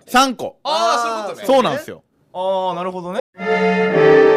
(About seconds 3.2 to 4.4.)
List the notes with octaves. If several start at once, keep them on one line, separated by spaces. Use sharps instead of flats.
F#3 A4 D#5 F5
D#3 C#4 G4 A4 D#5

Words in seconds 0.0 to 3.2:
3個。ああそういうことね。そうなんですよああなるほどね。